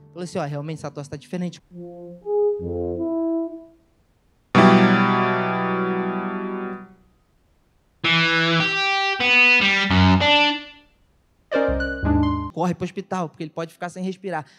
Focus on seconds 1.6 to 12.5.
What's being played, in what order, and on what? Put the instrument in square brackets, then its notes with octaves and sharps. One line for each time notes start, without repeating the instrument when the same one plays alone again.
[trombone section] F3
G#4
F2
E4
[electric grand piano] B2 F#3 G3 E4 G4
[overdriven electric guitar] E3
G4
B3
G3
F#2
D4
[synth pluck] C#4 A#4 C5 D5 D#5
C2
F#6
D#2 G#2 G#3 D4
C6